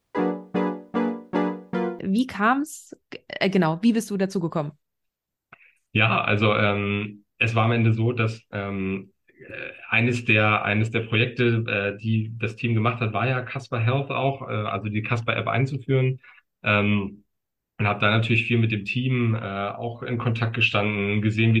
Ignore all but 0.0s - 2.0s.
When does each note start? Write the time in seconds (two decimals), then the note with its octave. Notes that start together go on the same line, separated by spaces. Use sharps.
0.15 F#3 A#3 D4 G#4 B4
0.54 F#3 A#3 D4 G#4 B4
0.94 F#3 A#3 D4 G#4 B4
1.33 F#3 A#3 D4 G#4 B4
1.73 F#3 A#3 F4 B4